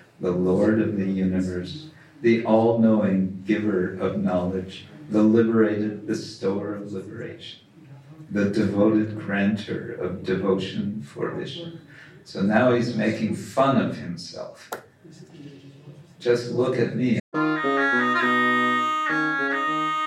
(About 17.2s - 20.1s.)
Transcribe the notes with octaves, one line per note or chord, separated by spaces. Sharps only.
D#3 F4
D#4
C#3
C#4
B2
D#4
F4
B2 D#4
D#3 C#4
C#3
C#4
D#4
D#3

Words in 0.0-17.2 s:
the Lord of the universe, the all knowing giver of knowledge, the liberated bestower of liberation, the devoted grantor of devotion for Vishnu. So now he's making fun of himself. Just look at me.